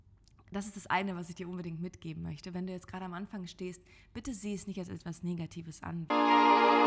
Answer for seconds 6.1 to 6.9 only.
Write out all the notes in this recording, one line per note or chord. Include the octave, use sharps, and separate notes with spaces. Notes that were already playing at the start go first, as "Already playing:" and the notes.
Already playing: A#3 D4 F4 G#4
A#4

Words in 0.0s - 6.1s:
das ist das eine, was ich dir unbedingt mitgeben möchte. Wenn du jetzt gerade am Anfang stehst, bitte sieh es nicht als etwas Negatives an,